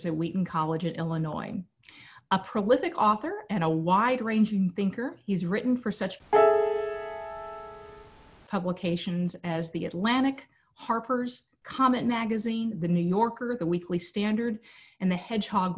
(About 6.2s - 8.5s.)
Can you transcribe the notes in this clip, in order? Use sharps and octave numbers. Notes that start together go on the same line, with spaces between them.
G#4 A4 E5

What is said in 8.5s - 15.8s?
publications as The Atlantic, Harper's, Comment Magazine, The New Yorker, The Weekly Standard, and The Hedgehog